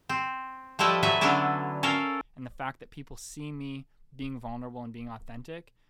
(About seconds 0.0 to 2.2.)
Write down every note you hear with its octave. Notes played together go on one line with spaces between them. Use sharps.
C4
F3 G3 A3 E4 B4 D#5
F#3 A3 F#4 B4 E5
D3 F#3 B3 C#4 D4 E4
C#4 A4 A#4 F5